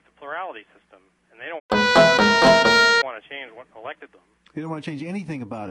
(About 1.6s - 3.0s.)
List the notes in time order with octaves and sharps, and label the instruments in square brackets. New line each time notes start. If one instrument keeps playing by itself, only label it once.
[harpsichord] G#2 [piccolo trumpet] B4
[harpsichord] E3 G#3 C4 E4
[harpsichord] G#2 [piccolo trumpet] A#4
[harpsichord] E3 G#3 C4 E4
[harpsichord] A2 [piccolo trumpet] A#4